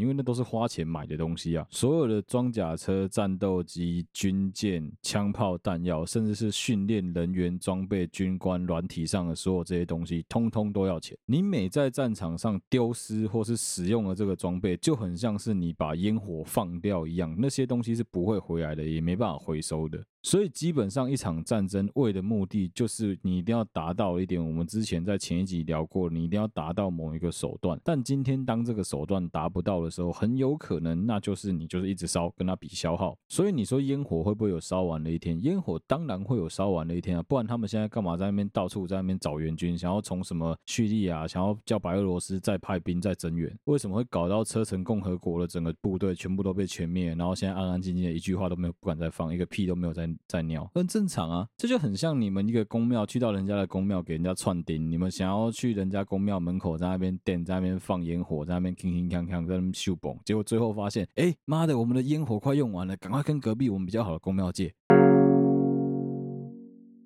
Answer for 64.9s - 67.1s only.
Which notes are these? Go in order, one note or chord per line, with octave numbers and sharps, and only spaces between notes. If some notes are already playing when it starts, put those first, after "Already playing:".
Already playing: C#3 F#3 A#3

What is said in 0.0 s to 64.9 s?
因为那都是花钱买的东西啊！所有的装甲车、战斗机、军舰、枪炮、弹药，甚至是训练人员、装备、军官、软体上的所有这些东西，通通都要钱。你每在战场上丢失或是使用了这个装备，就很像是你把烟火放掉一样，那些东西是不会回来的，也没办法回收的。所以基本上一场战争为的目的就是你一定要达到一点，我们之前在前一集聊过，你一定要达到某一个手段。但今天当这个手段达不到的时候，很有可能那就是你就是一直烧，跟他比消耗。所以你说烟火会不会有烧完的一天？烟火当然会有烧完的一天啊，不然他们现在干嘛在那边到处在那边找援军，想要从什么叙利亚，想要叫白俄罗斯再派兵再增援？为什么会搞到车臣共和国的整个部队全部都被全灭，然后现在安安静静的一句话都没有，不敢再放，一个屁都没有在。在尿很正常啊，这就很像你们一个宫庙去到人家的宫庙给人家串钉，你们想要去人家宫庙门口在那边点，在那边放烟火，在那边铿铿锵锵在那边秀蹦，结果最后发现，哎妈的，我们的烟火快用完了，赶快跟隔壁我们比较好的宫庙借。